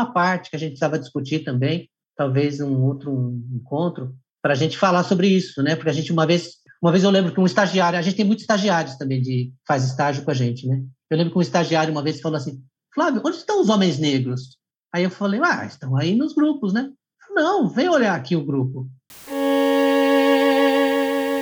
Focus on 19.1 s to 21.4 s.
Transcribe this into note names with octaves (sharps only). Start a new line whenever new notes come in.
C#4 A#4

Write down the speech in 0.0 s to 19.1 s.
à parte que a gente precisava discutir também, talvez um outro encontro, para a gente falar sobre isso, né? Porque a gente uma vez, uma vez eu lembro que um estagiário, a gente tem muitos estagiários também de faz estágio com a gente, né? Eu lembro que um estagiário uma vez falou assim, Flávio, onde estão os homens negros? Aí eu falei, ah, estão aí nos grupos, né? Não, vem olhar aqui o grupo.